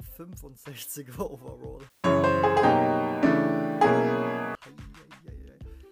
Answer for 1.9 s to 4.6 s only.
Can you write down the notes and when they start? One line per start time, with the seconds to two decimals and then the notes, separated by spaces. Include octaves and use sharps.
2.04 F#2 C#3 E3 C#5
2.24 C5
2.43 G#4
2.57 G#4
2.63 B2 F#3 A#3 D#4 G4
3.23 C#3 E3 A3 D4
3.81 B2 F#3 A#3 C#4 E4 G#4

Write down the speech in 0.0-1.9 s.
65 overall.